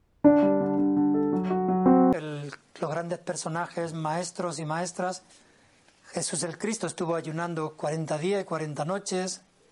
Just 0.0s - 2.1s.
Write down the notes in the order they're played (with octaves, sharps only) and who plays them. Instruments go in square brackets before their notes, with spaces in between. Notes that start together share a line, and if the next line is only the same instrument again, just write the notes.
[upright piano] D3 [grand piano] D4
[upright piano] G3
D3
D3
D3
A4
F#3
F#4
F#3
[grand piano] C4 [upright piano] F#4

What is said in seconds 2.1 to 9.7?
El, los grandes personajes, maestros y maestras. Jesús el Cristo estuvo ayunando 40 días y 40 noches